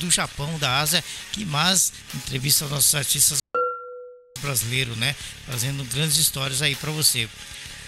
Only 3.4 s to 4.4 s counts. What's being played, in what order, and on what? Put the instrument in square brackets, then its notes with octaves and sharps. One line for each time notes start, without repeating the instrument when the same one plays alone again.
[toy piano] B4